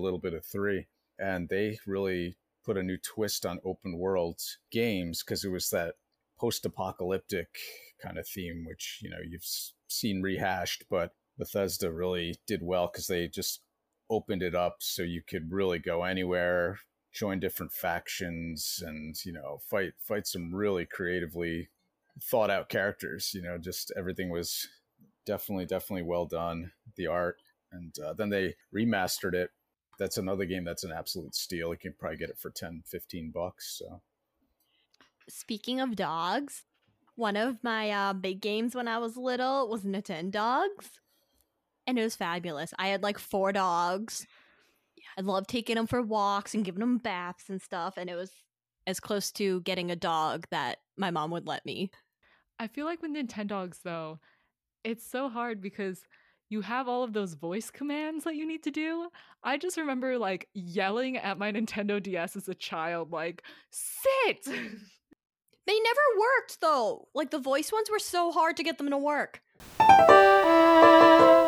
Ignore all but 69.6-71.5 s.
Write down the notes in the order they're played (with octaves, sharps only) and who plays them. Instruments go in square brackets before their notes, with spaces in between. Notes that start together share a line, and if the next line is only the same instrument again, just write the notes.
[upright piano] A5
G5
E5
[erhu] G4 [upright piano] D5
[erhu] E4
[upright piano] D5
D5
C5 E5